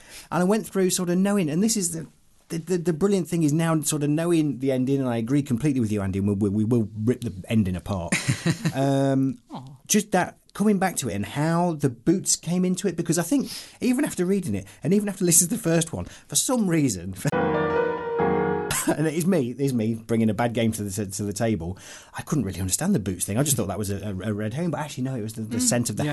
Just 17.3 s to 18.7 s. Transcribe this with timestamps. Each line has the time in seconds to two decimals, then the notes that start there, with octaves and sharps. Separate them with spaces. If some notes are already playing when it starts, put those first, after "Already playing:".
17.32 F2 D#3 F#3 A#3 B4
17.54 D5
17.70 A#4
17.76 B4
17.97 A#4
18.19 F2 D#3 F#3 A#3 G#4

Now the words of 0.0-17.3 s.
and I went through sort of knowing, and this is the. The, the, the brilliant thing is now sort of knowing the ending, and I agree completely with you, Andy. And we, we, we will rip the ending apart. um, just that coming back to it and how the boots came into it, because I think even after reading it and even after listening to the first one, for some reason,